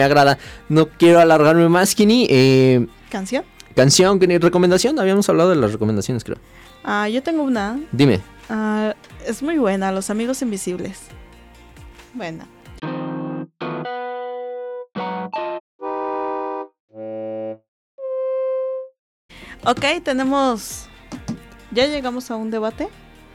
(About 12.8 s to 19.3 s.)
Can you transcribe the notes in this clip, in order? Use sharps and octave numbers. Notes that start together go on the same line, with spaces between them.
D#3 F3 C4
D#3 E3 F#3 A3 B3 F4
B4 F#5
G#2 F#3 B4 C#5 F#5 A#5
F4 D#5 A5
D#4 G4 B4
A2
C5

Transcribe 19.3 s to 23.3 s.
Ok, tenemos. ¿Ya llegamos a un debate?